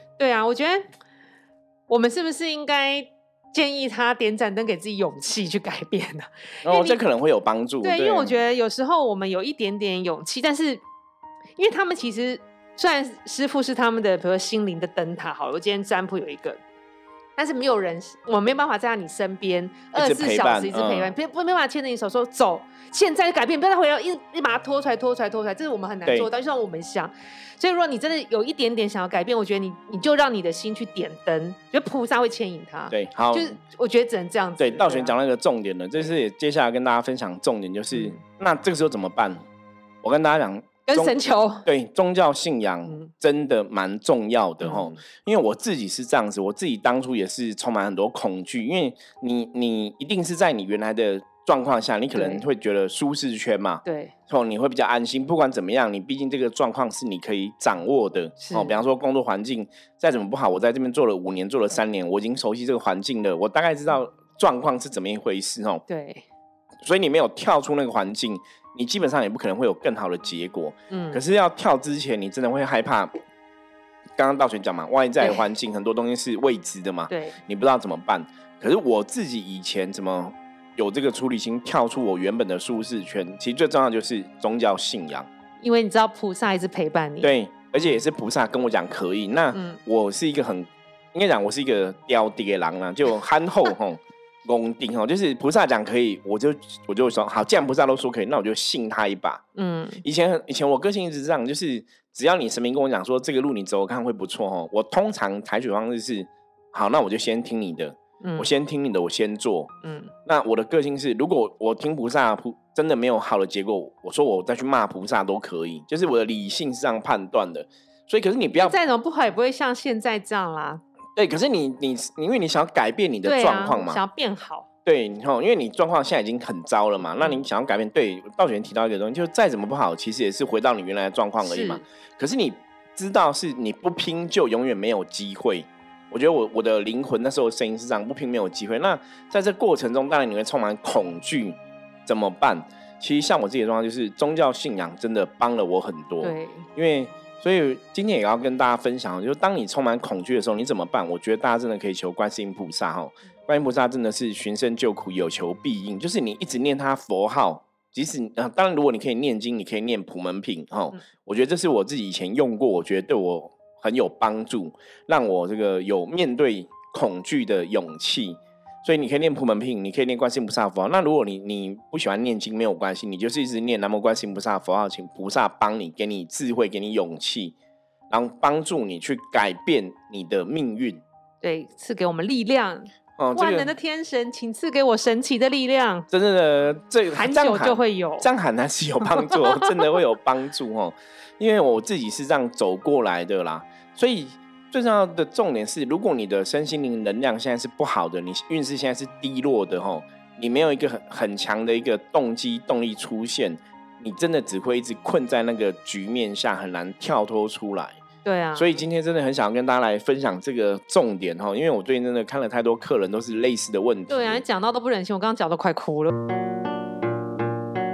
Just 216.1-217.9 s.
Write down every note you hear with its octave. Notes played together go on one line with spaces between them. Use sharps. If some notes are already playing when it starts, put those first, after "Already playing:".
Already playing: A#2
F#3
D4
A#2
A#2
F#3